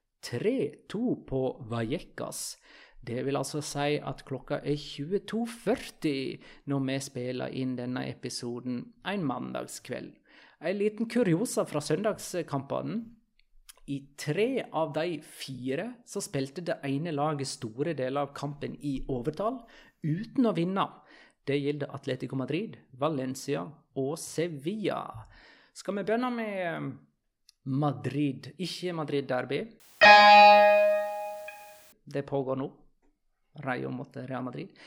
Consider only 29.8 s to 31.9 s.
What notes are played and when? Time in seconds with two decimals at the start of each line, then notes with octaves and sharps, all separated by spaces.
30.03 D#5 G#5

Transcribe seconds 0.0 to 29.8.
3-2 på Vallecas. Det vil altså si at klokka er 22.40 når vi spiller inn denne episoden en mandagskveld. En liten kuriosa fra søndagskampene. I tre av de fire så spilte det ene laget store deler av kampen i overtall, uten å vinne. Det gjelder Atletico Madrid, Valencia og Sevilla. Skal vi begynne med Madrid? Ikke Madrid-derby,